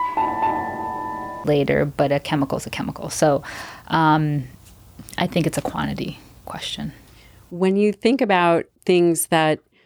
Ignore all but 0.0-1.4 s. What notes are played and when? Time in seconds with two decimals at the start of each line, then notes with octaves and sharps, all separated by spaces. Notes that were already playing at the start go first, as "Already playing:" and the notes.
Already playing: B5
0.17 A5
0.42 A5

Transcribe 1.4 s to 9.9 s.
later, but a chemical is a chemical. So um, I think it's a quantity question. When you think about things that